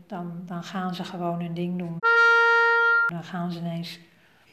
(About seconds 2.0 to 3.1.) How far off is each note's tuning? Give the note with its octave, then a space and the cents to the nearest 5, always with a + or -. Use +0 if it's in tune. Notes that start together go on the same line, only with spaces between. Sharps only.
A#4 -5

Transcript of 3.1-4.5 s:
Dan gaan ze ineens